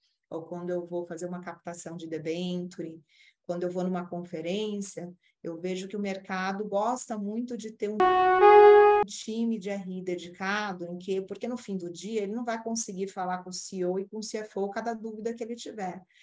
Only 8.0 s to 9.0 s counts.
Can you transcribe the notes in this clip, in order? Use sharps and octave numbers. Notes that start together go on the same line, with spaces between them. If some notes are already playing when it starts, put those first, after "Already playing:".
Already playing: F#4
G#4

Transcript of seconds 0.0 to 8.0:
ou quando eu vou fazer uma captação de debenture, quando eu vou numa conferência, eu vejo que o mercado gosta muito de ter um